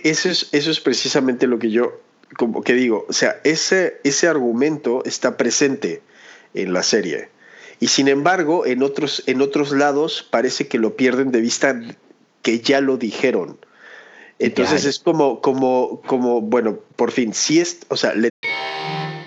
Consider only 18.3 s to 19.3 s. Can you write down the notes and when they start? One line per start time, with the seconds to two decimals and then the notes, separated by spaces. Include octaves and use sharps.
18.44 G4 A#4 C#5 E5 G5 C#7
18.76 D#3 F3